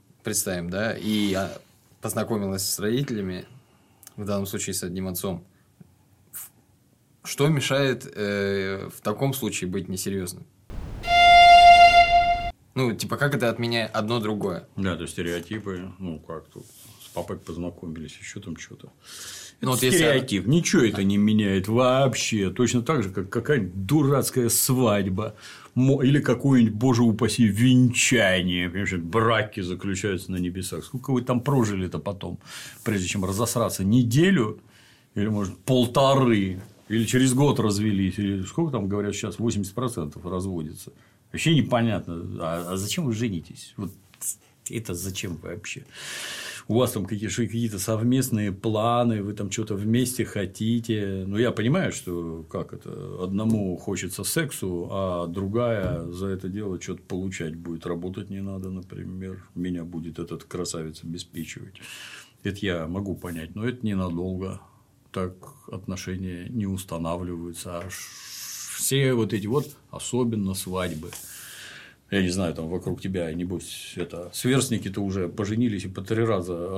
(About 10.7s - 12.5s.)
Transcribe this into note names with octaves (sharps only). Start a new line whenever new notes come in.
F5